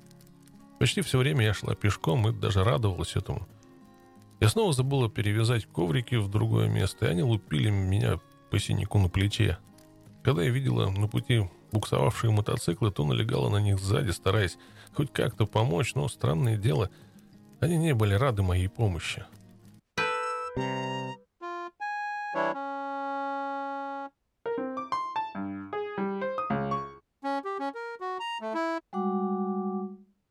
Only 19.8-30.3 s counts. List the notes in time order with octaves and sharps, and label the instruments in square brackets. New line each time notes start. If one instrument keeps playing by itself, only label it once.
[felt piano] A4 G6 D7 [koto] B4 [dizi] E6
[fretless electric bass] C3 [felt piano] G3 [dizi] A#5
[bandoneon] F4
G#5
E3 G3 D4 E4 C#5
C#4
[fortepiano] A#4
C4
D6
C6
A5
G2
G#4
G3
C5
D#6
C#2
C#6
[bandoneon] C#4
G4
C#4
A#4
F#4
A#5
A3
E4
[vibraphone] G3 G#3 F#4 F#5 D6